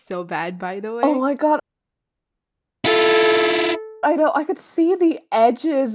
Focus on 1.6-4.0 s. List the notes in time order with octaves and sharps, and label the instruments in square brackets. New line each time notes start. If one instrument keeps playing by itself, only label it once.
[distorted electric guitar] E4 F4 [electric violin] A4